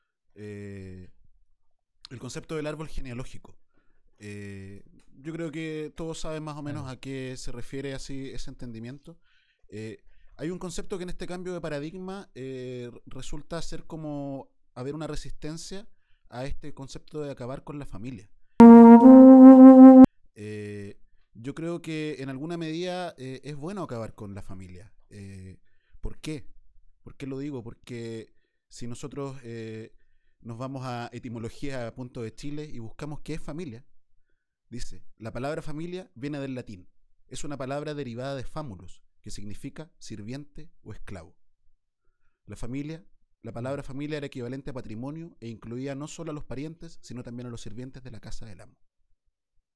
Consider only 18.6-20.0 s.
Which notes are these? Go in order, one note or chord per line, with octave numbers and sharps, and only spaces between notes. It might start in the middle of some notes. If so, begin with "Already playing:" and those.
Already playing: A#3
C4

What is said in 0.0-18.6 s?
eh, el concepto del árbol genealógico. Eh, yo creo que todos saben más o menos a qué se refiere así ese entendimiento. Eh, hay un concepto que en este cambio de paradigma resulta ser como haber una resistencia a este concepto de acabar con la familia.